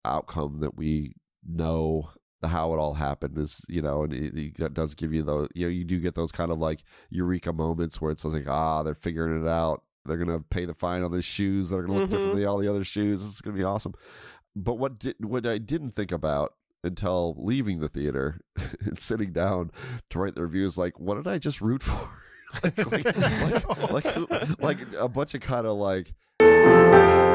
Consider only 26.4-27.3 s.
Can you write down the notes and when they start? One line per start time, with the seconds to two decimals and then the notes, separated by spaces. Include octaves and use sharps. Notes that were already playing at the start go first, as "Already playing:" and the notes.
Already playing: E2 A4
26.63 C3 F3
26.93 F2 G4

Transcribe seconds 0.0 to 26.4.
outcome that we know the how it all happened is you know and it, it, does give you those you know you do get those kind of like eureka moments where it's like ah they're figuring it out. They're gonna pay the fine on the shoes. That are gonna look mm-hmm. different than all the other shoes. It's gonna be awesome. But what did what i didn't think about until leaving the theater and sitting down to write the reviews like what did i just root for? Like, like, like, like a bunch of kind of like